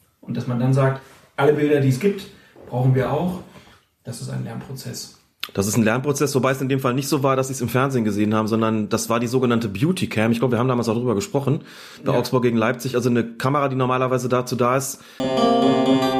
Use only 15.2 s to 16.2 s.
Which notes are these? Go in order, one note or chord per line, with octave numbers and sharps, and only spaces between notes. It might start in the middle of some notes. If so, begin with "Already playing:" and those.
Already playing: C3
A#3
C3
C3
G4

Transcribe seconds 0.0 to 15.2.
Und dass man dann sagt, alle Bilder, die es gibt, brauchen wir auch. Das ist ein Lernprozess. Das ist ein Lernprozess, wobei es in dem Fall nicht so war, dass sie es im Fernsehen gesehen haben, sondern das war die sogenannte Beauty Cam. Ich glaube, wir haben damals auch drüber gesprochen, bei ja. Augsburg gegen Leipzig. Also eine Kamera, die normalerweise dazu da ist,